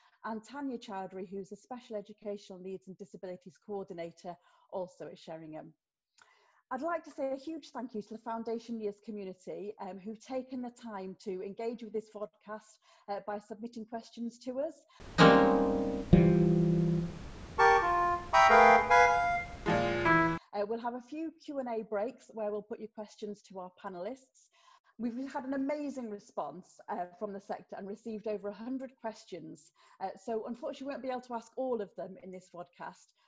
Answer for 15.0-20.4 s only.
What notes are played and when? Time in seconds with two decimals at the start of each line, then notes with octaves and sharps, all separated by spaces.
15.18 G3 G#3 A#3 C4 C#4 D#4
16.13 E3 F3 G3
17.59 G4 A#4 A5 C#6
17.82 F4
18.33 E5 G5 A#5 B5 C#6 D#6
18.50 A3 G#4 A#4 B4 F5 G5
18.90 B4 F5 G#5
19.07 F5
19.66 A#2 F3 G#3
20.05 E3 E4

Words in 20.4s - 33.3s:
Uh, we'll have a few Q&A breaks where we'll put your questions to our panellists. We've had an amazing response uh, from the sector and received over 100 questions. Uh, so unfortunately, we won't be able to ask all of them in this podcast,